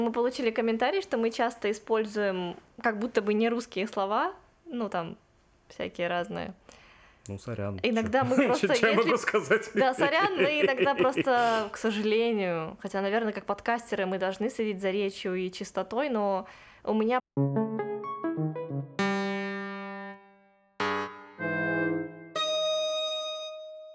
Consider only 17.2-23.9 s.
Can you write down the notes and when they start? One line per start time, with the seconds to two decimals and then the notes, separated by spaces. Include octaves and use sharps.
17.37 C#3
17.56 A3
17.79 G#4
18.04 C#6
18.24 E4
18.37 D#3
18.56 B4
18.71 C#3
18.99 G3
20.80 G2 G#4
21.40 G#2 E3 C5
22.36 D#5 D#6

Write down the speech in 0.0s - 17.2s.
мы получили комментарий, что мы часто используем как будто бы не русские слова, ну там всякие разные. Ну, сорян. Иногда мы просто... Что я могу сказать? Да, сорян, мы иногда просто, к сожалению, хотя, наверное, как подкастеры мы должны следить за речью и чистотой, но у меня,